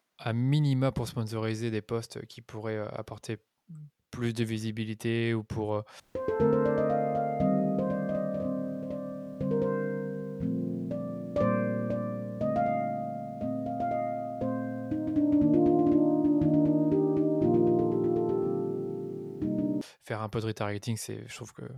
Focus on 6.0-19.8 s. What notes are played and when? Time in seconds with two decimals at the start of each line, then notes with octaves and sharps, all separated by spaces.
6.15 C5
6.28 A4
6.40 D3 A3 C4 A#4
6.53 C5
6.65 D5
6.78 D#5
6.90 F5
7.15 F5
7.40 D#3 G3 C4 D#5
7.79 C5
7.90 D5
8.09 D#5
8.15 D5
8.34 D5
8.40 A#2 G3 C4 C5
8.83 C5
8.91 D5
9.41 D3 G3 C4 C5
9.51 A#4
9.62 C5
10.40 A#2 F3 A3 C4
10.91 D5
11.36 D5
11.41 A#2 G3 A#3 C5
11.90 D5
12.41 D3 A3 C4 D#5
12.56 F5
12.66 D#5
13.41 A#2 A3 C4 D#5
13.66 F5
13.80 F5
13.91 D#5
14.41 A#2 A3 C4 C5
14.91 D#4
15.07 D#4
15.16 D4
15.32 D4
15.41 D#3 A#3 D#4
15.54 F4
15.66 F4
15.79 D#4
15.87 D4
15.92 D#4
16.25 D4
16.41 D#3 A#3 D#4
16.54 D4
16.65 D#4
16.92 G4
17.17 D#4
17.41 A#2 F3 A#3 F4
17.54 F4
17.67 F4
17.79 A4
17.92 G4
18.04 F4
18.16 A4
18.29 G4
18.42 D3 G3 C4
19.42 C3 G3 A#3 D#4
19.58 D4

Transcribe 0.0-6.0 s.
À minima pour sponsoriser des posts qui pourraient euh, apporter plus de visibilité ou pour